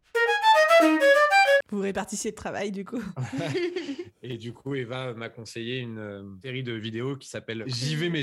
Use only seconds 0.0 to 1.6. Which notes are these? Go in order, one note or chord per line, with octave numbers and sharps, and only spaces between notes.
A#4
G#5
A5
D#5
E5
D#4
C#5
D5
G5
C#5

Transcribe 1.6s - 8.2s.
Vous répartissez le travail du coup. et du coup, Eva m'a conseillé une série de vidéos qui s'appelle J'y vais mais